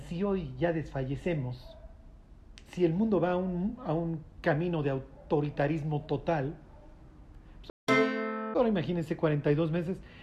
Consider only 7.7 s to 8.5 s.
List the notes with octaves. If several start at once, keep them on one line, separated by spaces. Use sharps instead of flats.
A3 C4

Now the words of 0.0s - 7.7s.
si hoy ya desfallecemos, si el mundo va a un, a un camino de autoritarismo total, pues